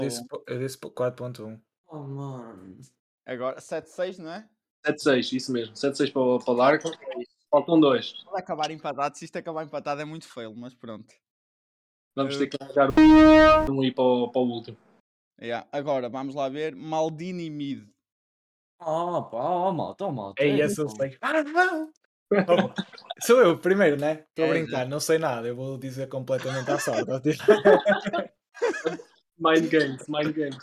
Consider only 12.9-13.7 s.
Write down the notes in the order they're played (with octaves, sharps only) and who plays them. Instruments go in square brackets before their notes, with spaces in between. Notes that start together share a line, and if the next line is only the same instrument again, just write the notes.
[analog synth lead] D#4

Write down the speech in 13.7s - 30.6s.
um aí para o, para o último. Yeah. Agora, vamos lá ver. Maldini Mid. Ah, pá, oh, malta, oh, malta. É, esse eu sei. Oh, Sou eu, primeiro, né? Estou a É, brincar, não sei nada, eu vou dizer completamente à sorte. Mind Games, Mind Games.